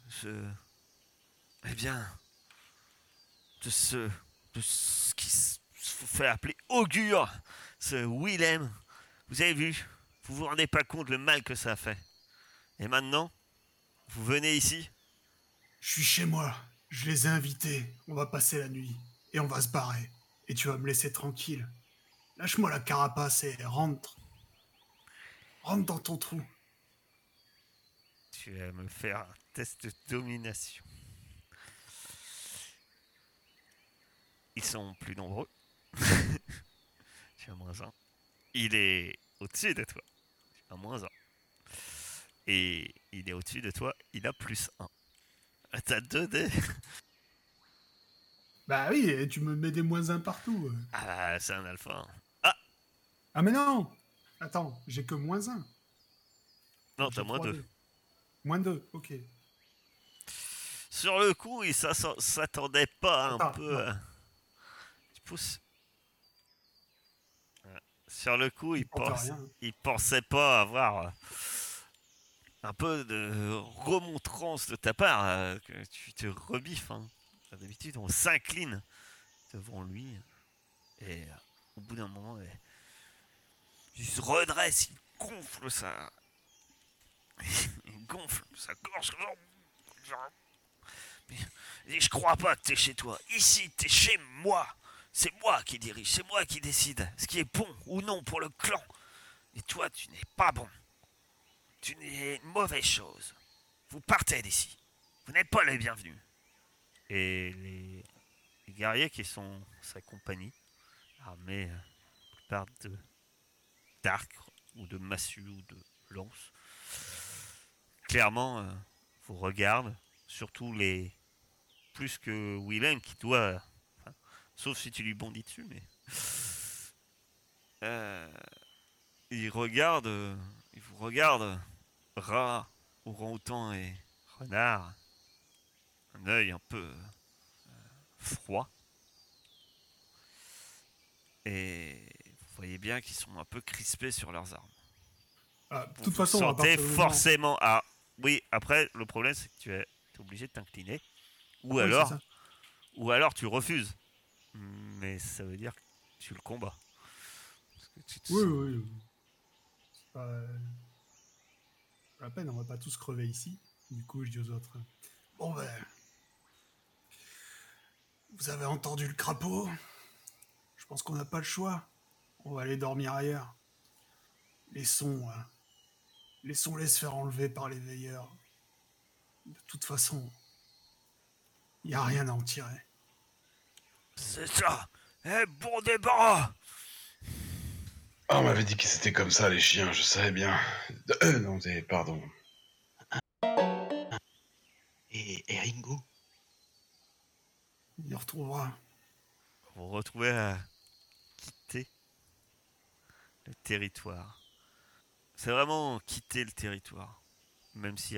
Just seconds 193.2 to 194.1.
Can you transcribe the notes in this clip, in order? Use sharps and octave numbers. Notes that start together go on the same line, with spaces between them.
A#3 E5
F#3 G4 B4 C#5 A5
D4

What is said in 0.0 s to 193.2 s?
ce, eh bien, de ce, de ce qui se fait appeler augure, ce Willem. Vous avez vu, vous vous rendez pas compte le mal que ça a fait. Et maintenant, Vous venez ici? Je suis chez moi. Je les ai invités. On va passer la nuit. Et on va se barrer. Et tu vas me laisser tranquille. Lâche-moi la carapace et rentre. Rentre dans ton trou. Tu vas me faire un test de domination. Ils sont plus nombreux. tu as moins 1. Il est au-dessus de toi. Tu as moins 1. Et il est au-dessus de toi. Il a plus 1. T'as 2 dés. Bah oui, et tu me mets des moins 1 partout. euh. Ah, c'est un alpha. Ah mais non Attends, j'ai que moins 1. Non, t'as moins 2. Moins 2, ok. Sur le coup, il s'attendait pas un Attends, peu. à- Tu pousses. Sur le coup, il, pense, pensait pas avoir euh, un peu de remontrance de ta part, euh, que tu te rebiffes. hein. D'habitude, on s'incline devant lui. Et euh, au bout d'un moment, euh, il se redresse, il gonfle sa. il gonfle sa gorge. Je crois pas que t'es chez toi. Ici, t'es chez moi. C'est moi qui dirige, c'est moi qui décide ce qui est bon ou non pour le clan. Et toi, tu n'es pas bon. Tu n'es une mauvaise chose. Vous partez d'ici. Vous n'êtes pas les bienvenus. Et les, guerriers qui sont sa compagnie, armés euh, de d'arcs ou de massues ou de lances, clairement euh, vous regardent, surtout les plus que Willem qui doit sauf si tu lui bondis dessus mais euh, il regarde euh, il vous regarde rat orang-outan et renard un œil un peu euh, froid et vous voyez bien qu'ils sont un peu crispés sur leurs armes Ah, de toute façon, sentez forcément à. Oui, après, le problème, c'est que tu es, obligé de t'incliner. Ou Oui, alors, ou alors tu refuses. Mais ça veut dire que tu le combats. Parce que tu te Oui, sens- oui, oui. C'est pas... euh, pas la peine, on va pas tous crever ici. Du coup, je dis aux autres. Bon ben... Vous avez entendu le crapaud Je pense qu'on n'a pas le choix. On va aller dormir ailleurs. Laissons... euh, Laissons-les se faire enlever par les veilleurs. De toute façon, il n'y a rien à en tirer. C'est ça Eh, bon débarras Ah, on m'avait dit que c'était comme ça, les chiens, je savais bien. Euh, non, des- pardon.